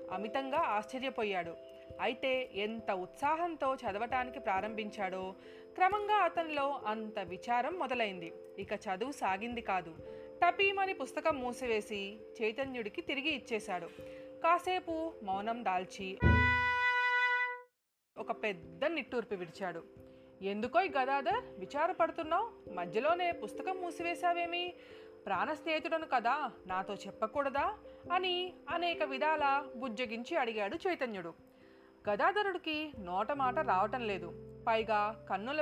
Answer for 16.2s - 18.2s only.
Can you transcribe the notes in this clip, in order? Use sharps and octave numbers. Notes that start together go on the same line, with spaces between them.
B1 E2 A2 B4